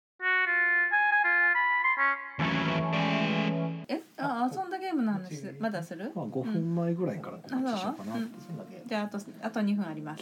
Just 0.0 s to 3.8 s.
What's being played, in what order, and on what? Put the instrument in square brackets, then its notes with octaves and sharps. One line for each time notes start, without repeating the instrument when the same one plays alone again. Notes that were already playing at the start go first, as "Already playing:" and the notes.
[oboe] F#4
F4
G#5
G#5
F4
B5
C6
C#4
[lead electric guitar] D#2 F#3 [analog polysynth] E3 A3 C#4
[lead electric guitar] G#3 D5